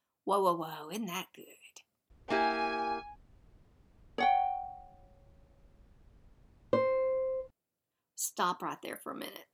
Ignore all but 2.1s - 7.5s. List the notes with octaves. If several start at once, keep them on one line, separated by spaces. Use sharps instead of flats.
A#3 E4 G4 G#5
C#5 F#5 G5
C5